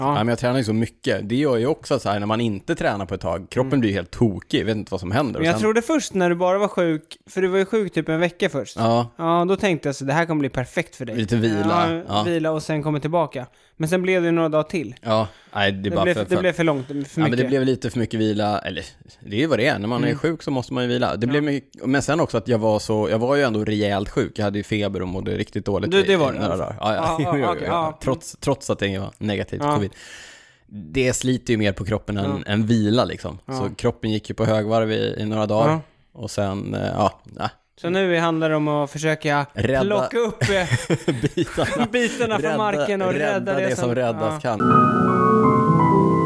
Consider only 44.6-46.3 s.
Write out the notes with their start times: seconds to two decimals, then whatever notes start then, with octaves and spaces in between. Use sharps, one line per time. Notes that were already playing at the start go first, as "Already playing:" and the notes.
Already playing: B2 F#3 A3 D#6 E6 F#6
44.70 B2 D#6
44.95 F#3
45.08 C#6
45.20 A3
45.43 C3 C6
45.67 E3
45.79 B5
45.91 G3